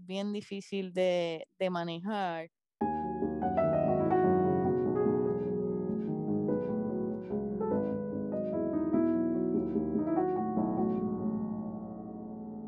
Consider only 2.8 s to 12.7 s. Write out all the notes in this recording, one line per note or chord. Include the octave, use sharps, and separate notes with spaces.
D#2 G#5
F#3
D#2
F#2 F#5
E5
D#3
D#5
G#1
F#4
G#1 E4
F#4
F#2
C#3
B2 F#4
B1
G#4
B1
E1 G#4
F#3
F#3
A1
D#3
G#2
B1 B4
A2
F#3
F#3
C#2
F#3
A4
G#1 B4
G#1
G#1
F#3 D#5
E2 E4
E2 D#4
B2 E4
F#3
F#3
D#2
D#2
D#2 D#4
E4
F#3 F#4
A2 F#4
B1 E4
A1 F#4
G#2
A1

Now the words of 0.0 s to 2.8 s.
bien difícil de, de manejar,